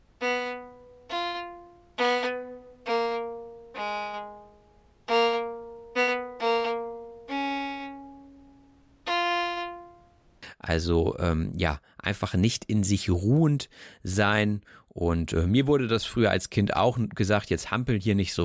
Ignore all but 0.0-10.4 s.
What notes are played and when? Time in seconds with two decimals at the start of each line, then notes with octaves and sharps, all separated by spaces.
0.21 B3
1.10 F4
1.98 B3
2.86 A#3
3.75 G#3
5.08 A#3
5.95 B3
6.40 A#3
7.29 C#4
9.06 F4